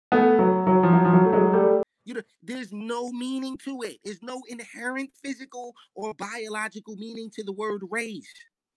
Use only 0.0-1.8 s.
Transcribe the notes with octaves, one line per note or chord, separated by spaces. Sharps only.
A3 B3
F#3
F#3
F3
F#3
F3
F#3
A3
F#3 G#3
G3 A3